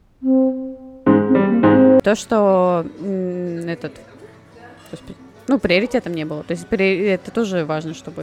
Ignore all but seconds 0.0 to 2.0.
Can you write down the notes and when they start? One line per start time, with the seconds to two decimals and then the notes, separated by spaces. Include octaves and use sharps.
0.23 C4
1.06 G#2 G#3 C#4
1.28 C4
1.35 G3
1.49 A#3
1.63 G#2 G#3
1.71 C4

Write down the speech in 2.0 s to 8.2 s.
то, что этот, господи, ну, приоритетом не было. То есть это тоже важно, чтобы